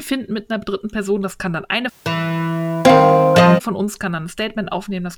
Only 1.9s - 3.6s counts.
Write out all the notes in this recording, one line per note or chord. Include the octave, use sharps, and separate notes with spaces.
E3
D#3 C4 F5
F3 D#5